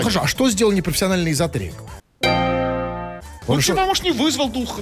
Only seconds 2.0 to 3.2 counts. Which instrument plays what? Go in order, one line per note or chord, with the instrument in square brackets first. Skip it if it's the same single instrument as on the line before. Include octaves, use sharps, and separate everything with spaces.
[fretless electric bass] A#1 [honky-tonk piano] F3 D#5 C7 [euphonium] C4 [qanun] G5